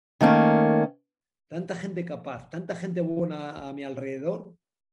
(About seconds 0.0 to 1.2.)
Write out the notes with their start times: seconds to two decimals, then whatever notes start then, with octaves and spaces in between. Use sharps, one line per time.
0.21 D#3 A3 A#3 C#4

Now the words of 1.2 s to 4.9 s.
tanta gente capaz, tanta gente buena a mi alrededor,